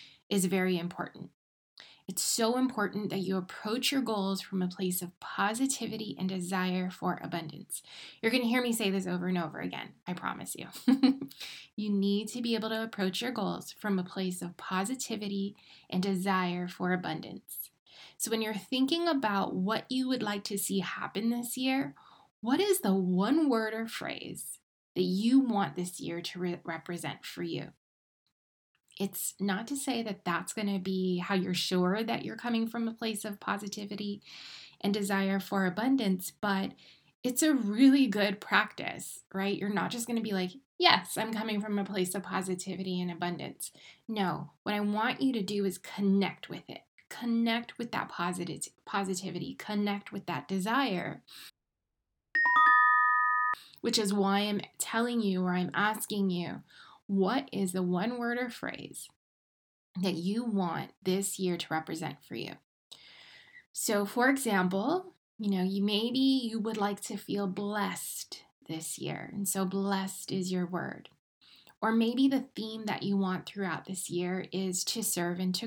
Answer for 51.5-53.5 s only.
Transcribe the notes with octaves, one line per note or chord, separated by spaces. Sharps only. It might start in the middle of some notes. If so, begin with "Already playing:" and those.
A#6
B5
D#6
A6